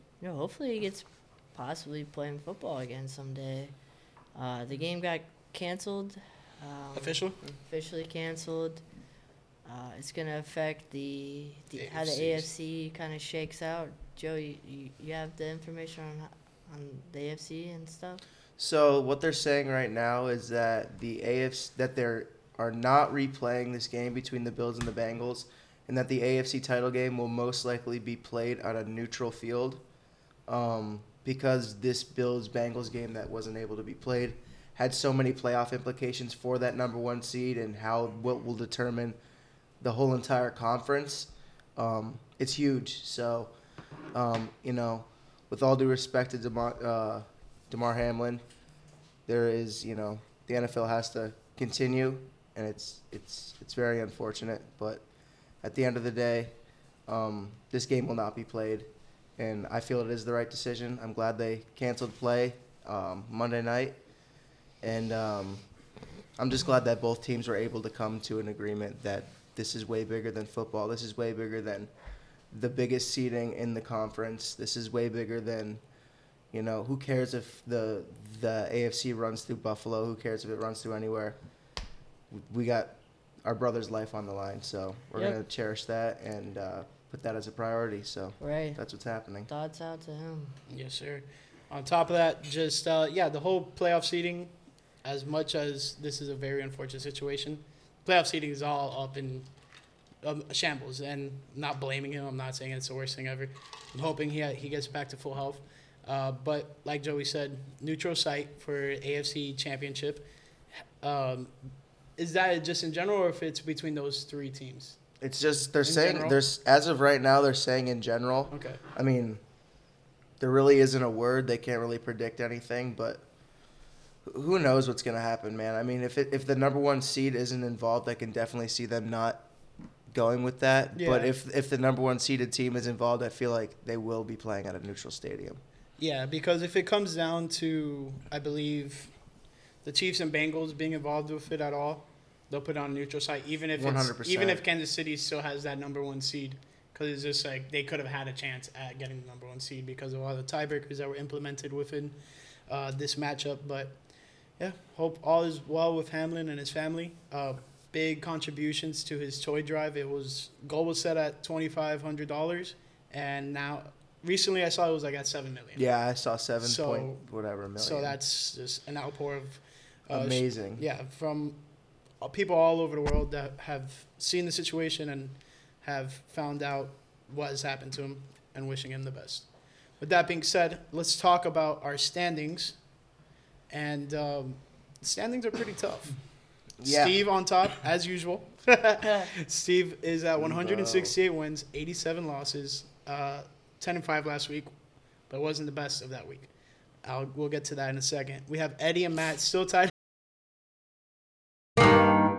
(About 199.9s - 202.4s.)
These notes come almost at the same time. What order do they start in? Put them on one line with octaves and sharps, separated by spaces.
A#3 D#3 G2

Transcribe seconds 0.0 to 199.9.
you know hopefully he gets possibly playing football again someday. Uh, the game got canceled. Um, Official? Officially canceled. Uh, it's gonna affect the, the how the AFC kind of shakes out. Joe, you, you, you have the information on on the AFC and stuff. So what they're saying right now is that the AFC that they are not replaying this game between the Bills and the Bengals, and that the AFC title game will most likely be played on a neutral field, um, because this Bills Bengals game that wasn't able to be played had so many playoff implications for that number one seed and how what will determine the whole entire conference. Um, it's huge. So, um, you know, with all due respect to Damar, uh, Damar Hamlin, there is, you know, the NFL has to continue, and it's it's it's very unfortunate. But at the end of the day, um, this game will not be played, and I feel it is the right decision. I'm glad they canceled play um, Monday night, and um, I'm just glad that both teams were able to come to an agreement that this is way bigger than football. This is way bigger than the biggest seating in the conference. This is way bigger than, you know, who cares if the the AFC runs through Buffalo? Who cares if it runs through anywhere? We got our brother's life on the line, so we're Yep. gonna cherish that and uh, put that as a priority. So Right. that's what's happening. Thoughts out to him. Yes, sir. On top of that, just uh, yeah, the whole playoff seating. As much as this is a very unfortunate situation, playoff seating is all up in um, shambles. And not blaming him. I'm not saying it's the worst thing ever. I'm hoping he he gets back to full health. Uh, but like Joey said, neutral site for AFC Championship. Um, is that just in general, or if it's between those three teams? It's just they're In saying general? there's as of right now they're saying in general. Okay. I mean, there really isn't a word. They can't really predict anything, but who knows what's gonna happen, man? I mean, if it, if the number one seed isn't involved, I can definitely see them not going with that. But if if the number one seeded team is involved, I feel like they will be playing at a neutral stadium. Yeah, because if it comes down to, I believe, the Chiefs and Bengals being involved with it at all, they'll put it on a neutral site, even if it's, 100%. even if Kansas City still has that number one seed, because it's just like they could have had a chance at getting the number one seed because of all the tiebreakers that were implemented within uh, this matchup. But yeah, hope all is well with Hamlin and his family. Uh, big contributions to his toy drive. It was goal was set at twenty five hundred dollars, and now recently I saw it was like at seven million. Yeah, I saw seven So- point whatever million. So that's just an outpour of uh, amazing. yeah, from people all over the world that have seen the situation and have found out what has happened to him and wishing him the best. With that being said, let's talk about our standings. And um, standings are pretty tough. Yeah. Steve on top, as usual. Steve is at 168 wins, 87 losses, uh, 10 and 5 last week, but it wasn't the best of that week. I'll, we'll get to that in a second. We have Eddie and Matt still tied.